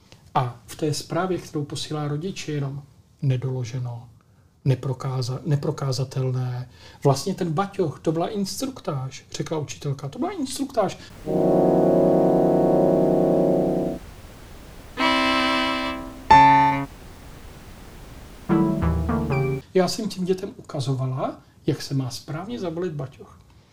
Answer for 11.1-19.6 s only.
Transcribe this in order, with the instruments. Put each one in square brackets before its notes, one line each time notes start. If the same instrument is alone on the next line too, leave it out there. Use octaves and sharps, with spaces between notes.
[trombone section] D#3 F3 F#3 B3 C#4 E4
[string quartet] C4 E4 D5
[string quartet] C#3 [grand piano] A5
[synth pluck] D#3 F#3 G3 A3 E4
D#2 A2 E3
D3 E3 A3 A#3
C#3 G4 D7